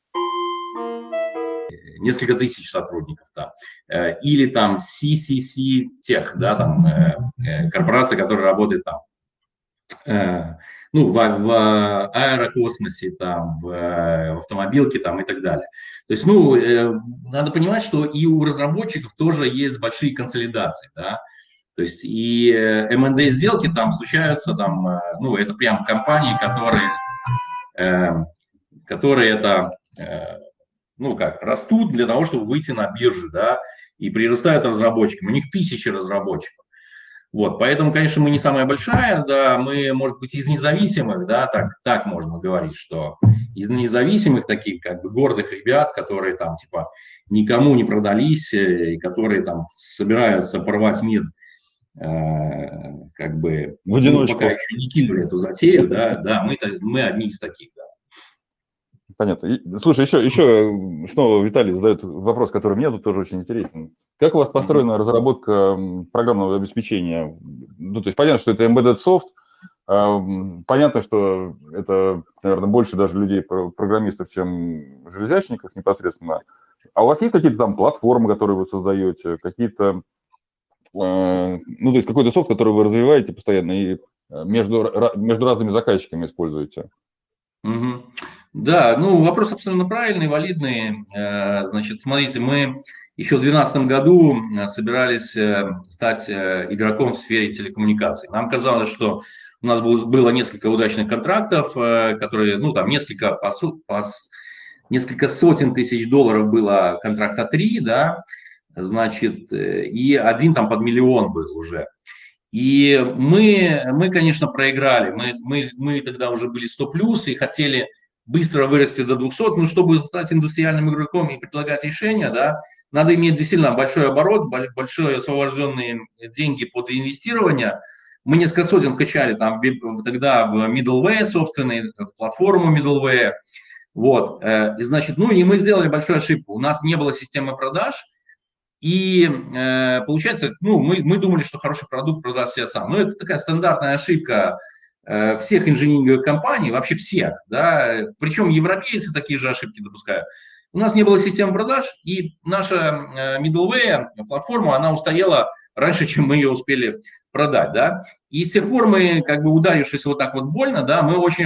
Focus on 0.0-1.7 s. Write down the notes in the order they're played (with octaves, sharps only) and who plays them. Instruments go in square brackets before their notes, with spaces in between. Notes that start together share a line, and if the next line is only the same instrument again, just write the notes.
[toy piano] F4 G#5 B5 [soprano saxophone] C6
[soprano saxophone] A#3 [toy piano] E4 C6 D6
[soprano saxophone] E5
[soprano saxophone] E4 [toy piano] A4 A#4 F#5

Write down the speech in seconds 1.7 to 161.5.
несколько тысяч сотрудников там, или там CCC Tech, да, там корпорация, которая работает там, ну, в, в аэрокосмосе, там, в, в автомобилке там и так далее. То есть, ну, э, надо понимать, что и у разработчиков тоже есть большие консолидации, да, то есть и M&A э, сделки там случаются, там, э, ну, это прям компании, которые, э, которые это, э, ну, как, растут для того, чтобы выйти на биржи, да, и прирастают разработчикам. У них тысячи разработчиков. Вот, поэтому, конечно, мы не самая большая, да, мы, может быть, из независимых, да, так, так можно говорить, что из независимых таких, как бы, гордых ребят, которые там, типа, никому не продались, э, и которые там собираются порвать мир, э, как бы, в одиночку. Ну, пока еще не кинули эту затею, да, да, мы, мы одни из таких, да. Понятно. Слушай, еще, еще снова Виталий задает вопрос, который мне тут тоже очень интересен. Как у вас построена разработка программного обеспечения? Ну, то есть понятно, что это embedded soft, а, понятно, что это, наверное, больше даже людей, программистов, чем железячников непосредственно. А у вас есть какие-то там платформы, которые вы создаете, какие-то, а, ну, то есть какой-то софт, который вы развиваете постоянно и а, между, между разными заказчиками используете? Угу. Да, ну вопрос абсолютно правильный, валидный. Э, значит, смотрите, мы еще в 2012 году э, собирались э, стать игроком в сфере телекоммуникаций. Нам казалось, что у нас было несколько удачных контрактов, которые, ну там несколько, по, по, несколько сотен тысяч долларов было контракта 3, да, значит, и один там под миллион был уже. И мы, мы конечно, проиграли. Мы, мы, мы тогда уже были 100 плюс и хотели быстро вырасти до 200, но чтобы стать индустриальным игроком и предлагать решения, да, надо иметь действительно большой оборот, большие освобожденные деньги под инвестирование. Мы несколько сотен вкачали там тогда в middleware собственный, в платформу middleware. Вот, э, и значит, ну и мы сделали большую ошибку. У нас не было системы продаж, и э, получается, ну, мы, мы думали, что хороший продукт продаст себя сам. Но это такая стандартная ошибка всех инжиниринговых компаний, вообще всех, да, причем европейцы такие же ошибки допускают. У нас не было системы продаж, и наша э, middleware платформа, она устояла раньше, чем мы ее успели продать, да. И с тех пор мы, как бы ударившись вот так вот больно, да, мы очень